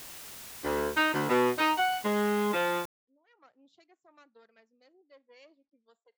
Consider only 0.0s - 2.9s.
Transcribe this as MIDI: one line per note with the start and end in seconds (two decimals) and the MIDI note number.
0.64 0.89 38
0.96 1.13 63
1.14 1.26 38
1.29 1.50 47
1.58 1.72 63
1.77 1.97 78
2.05 2.52 56
2.53 2.81 53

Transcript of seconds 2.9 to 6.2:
não é uma, não chega a ser uma dor, mas o mesmo desejo que você